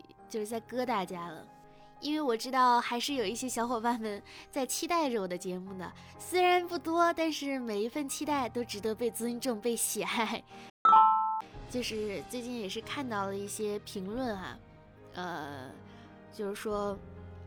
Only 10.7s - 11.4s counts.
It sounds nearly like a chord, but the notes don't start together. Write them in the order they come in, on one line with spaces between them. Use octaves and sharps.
E6 D6 A5 C6